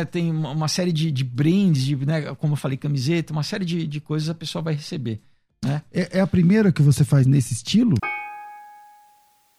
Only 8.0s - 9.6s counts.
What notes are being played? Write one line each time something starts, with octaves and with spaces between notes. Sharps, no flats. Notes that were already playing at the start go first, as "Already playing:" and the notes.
G#5 D#6 G6 C#7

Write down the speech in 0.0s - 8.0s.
Tem uma série de, de brands, de, né, como eu falei, camiseta, uma série de, de coisas a pessoa vai receber. Né? é, é a primeira que você faz nesse estilo?